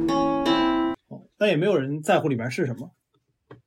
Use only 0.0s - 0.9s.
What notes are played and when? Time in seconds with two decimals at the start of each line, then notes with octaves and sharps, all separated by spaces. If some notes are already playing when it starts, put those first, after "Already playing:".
Already playing: E3 A#3
0.09 C#4
0.46 C4 E4